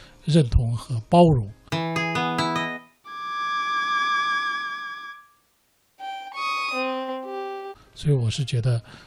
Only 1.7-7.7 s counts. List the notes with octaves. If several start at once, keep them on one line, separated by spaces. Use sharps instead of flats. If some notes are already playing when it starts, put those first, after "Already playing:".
E3
G#4
B3
E4
D#5
D6 G#6
G5
C#6 D#6
C4
G4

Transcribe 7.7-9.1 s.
所以，我是觉得，